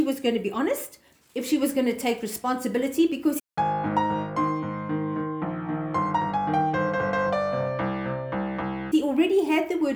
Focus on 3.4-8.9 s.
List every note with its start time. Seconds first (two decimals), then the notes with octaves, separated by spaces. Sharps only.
3.57 G#1 G#5
3.84 G#2
3.97 A#5
4.10 G#1
4.36 D#3 C6
4.62 G#2
4.89 D#3
5.16 D#3
5.42 A#1
5.69 D#3
5.94 G1 C6
6.14 A#5
6.21 G1
6.34 G#5
6.47 D#3
6.54 G5
6.73 G1 C5
6.93 C5
7.00 G1
7.13 C5
7.27 G1
7.32 D5
7.52 C3
7.79 C2
8.05 C3
8.32 C2
8.59 C2